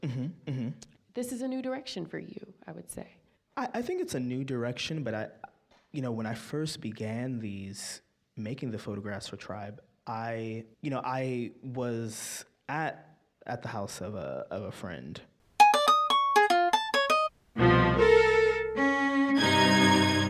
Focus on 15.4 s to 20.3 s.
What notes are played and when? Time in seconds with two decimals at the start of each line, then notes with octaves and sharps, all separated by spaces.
15.60 G#5
15.74 D5
15.88 D#6
16.10 C#6
16.36 G#4
16.50 F4
16.73 A5
16.94 C#5
17.10 D#5
17.56 C2 B2 F3
17.99 A4 A#4
18.75 C#4
19.38 G2 C3 D#4 G#6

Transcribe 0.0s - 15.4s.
Mm-hmm, mm-hmm. This is a new direction for you, I would say. I, I think it's a new direction, but I, you know, when I first began these making the photographs for Tribe, I, you know, I was at at the house of a of a friend